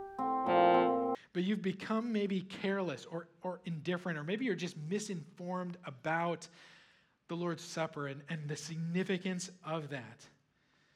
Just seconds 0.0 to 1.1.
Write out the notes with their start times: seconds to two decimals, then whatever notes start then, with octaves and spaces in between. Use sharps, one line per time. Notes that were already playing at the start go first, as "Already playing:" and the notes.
Already playing: G4
0.19 C4
0.46 A#2 F3
0.74 C4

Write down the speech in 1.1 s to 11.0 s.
but you've become maybe careless or, or indifferent, or maybe you're just misinformed about the Lord's Supper and, and the significance of that,